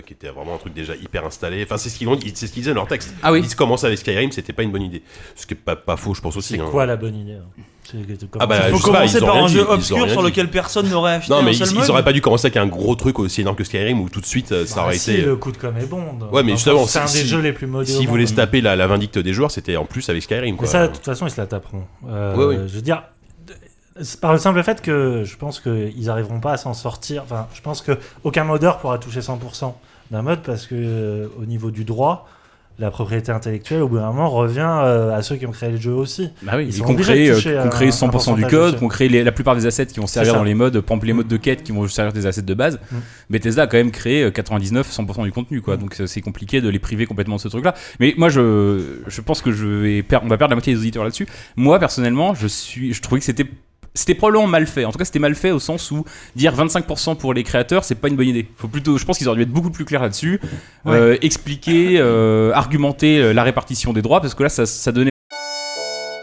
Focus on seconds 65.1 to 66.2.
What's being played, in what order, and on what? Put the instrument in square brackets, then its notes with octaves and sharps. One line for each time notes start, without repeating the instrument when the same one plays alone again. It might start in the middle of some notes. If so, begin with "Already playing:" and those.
[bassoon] D4 [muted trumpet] F#5
[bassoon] D2